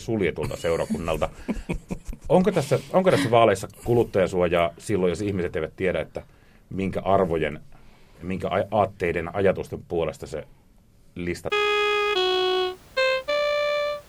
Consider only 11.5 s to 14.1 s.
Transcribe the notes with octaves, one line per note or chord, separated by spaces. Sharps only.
G#4
F#4
C5
D5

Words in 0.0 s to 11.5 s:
suljetulta seurakunnalta. onko, tässä, onko tässä vaaleissa kuluttajasuojaa silloin, jos ihmiset eivät tiedä, että minkä arvojen, minkä aatteiden, ajatusten puolesta se lista